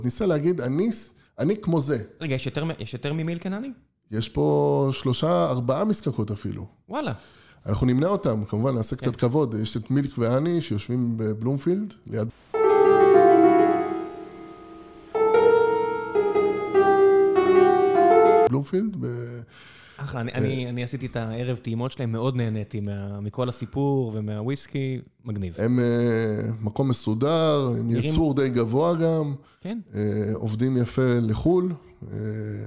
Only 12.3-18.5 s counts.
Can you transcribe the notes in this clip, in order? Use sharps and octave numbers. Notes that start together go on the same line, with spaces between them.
A4
G4
G#4
G4
F#4
F4
E4
F#4
G#4
A4
A#4
G#4
G#4
G4
F#4
F#4
G4
F4
A4
G#4